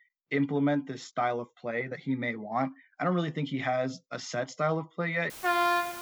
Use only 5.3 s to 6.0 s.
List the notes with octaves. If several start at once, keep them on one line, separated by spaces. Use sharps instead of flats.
F4